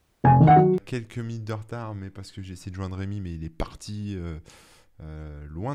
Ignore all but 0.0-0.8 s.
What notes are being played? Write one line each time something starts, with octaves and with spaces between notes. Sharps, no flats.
F1 G#5
D#3
F#5
F#3